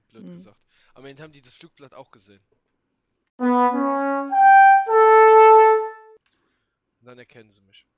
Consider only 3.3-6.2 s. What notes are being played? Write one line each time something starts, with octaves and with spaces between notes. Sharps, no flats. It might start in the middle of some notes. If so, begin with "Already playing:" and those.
B3
C#4
G5
A4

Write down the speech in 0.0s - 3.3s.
blöd Mhm. gesagt. Am Ende haben die das Flugblatt auch gesehen.